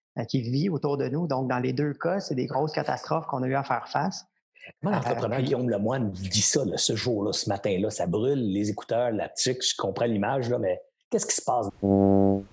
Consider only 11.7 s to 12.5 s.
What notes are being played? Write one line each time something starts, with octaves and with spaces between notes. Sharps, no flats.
G2